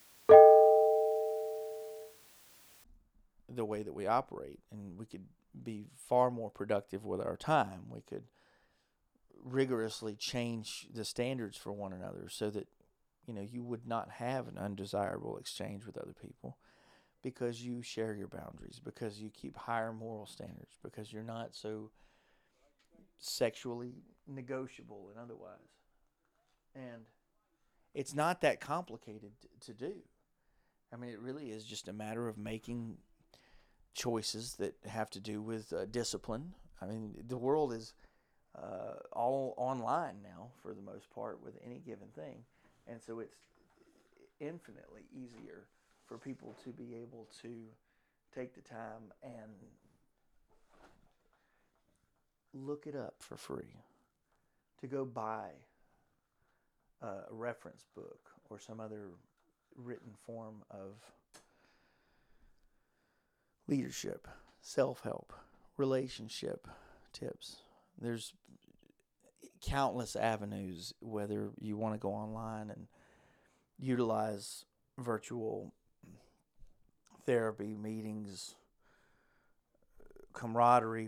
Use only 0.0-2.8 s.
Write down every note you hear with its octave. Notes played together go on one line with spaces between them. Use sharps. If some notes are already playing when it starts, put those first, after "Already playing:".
A4 D#5 G5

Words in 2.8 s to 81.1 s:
the way that we operate and we could be far more productive with our time. We could rigorously change the standards for one another so that you know you would not have an undesirable exchange with other people because you share your boundaries because you keep higher moral standards because you're not so sexually negotiable and otherwise. And it's not that complicated to do. I mean it really is just a matter of making choices that have to do with uh, discipline. I mean the world is uh, all online now for the most part with any given thing and so it's infinitely easier for people to be able to take the time and look it up for free, to go buy a reference book or some other written form of leadership, self help, relationship tips. There's countless avenues, whether you want to go online and utilize virtual therapy meetings, camaraderie,